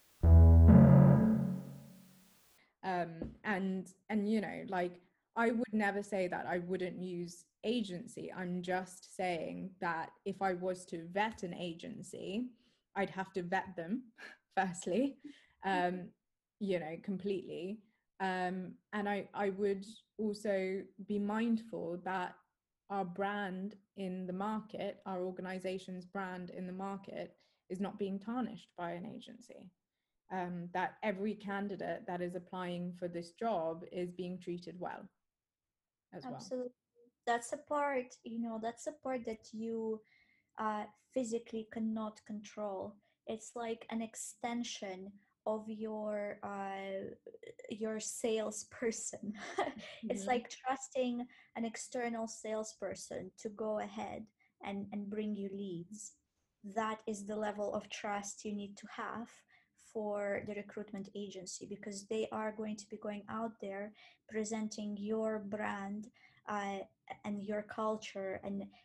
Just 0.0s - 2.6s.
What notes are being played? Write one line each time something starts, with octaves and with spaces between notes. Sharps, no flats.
E2
C#3 F#3 A3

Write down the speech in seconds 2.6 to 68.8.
Um, and and you know, like I would never say that I wouldn't use agency. I'm just saying that if I was to vet an agency, I'd have to vet them firstly, um, you know, completely. Um, and I, I would also be mindful that our brand in the market, our organization's brand in the market, is not being tarnished by an agency. Um, that every candidate that is applying for this job is being treated well as Absolutely. well. That's a part, you know, that's a part that you uh, physically cannot control. It's like an extension of your uh, your salesperson. mm-hmm. It's like trusting an external salesperson to go ahead and, and bring you leads. That is the level of trust you need to have for the recruitment agency because they are going to be going out there presenting your brand uh, and your culture and